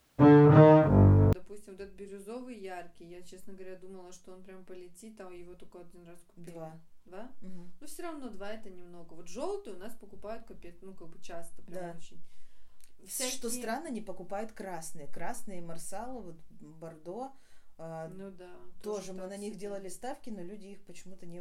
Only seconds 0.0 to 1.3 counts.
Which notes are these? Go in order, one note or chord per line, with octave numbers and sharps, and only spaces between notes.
D3
D#3
G1